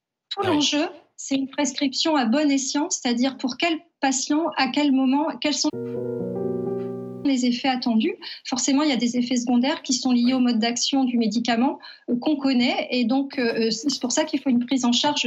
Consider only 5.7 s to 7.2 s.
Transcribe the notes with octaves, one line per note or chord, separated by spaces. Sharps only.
B2 A#4
B2 B4
A#4
F#3
G4
B2
F#3 G4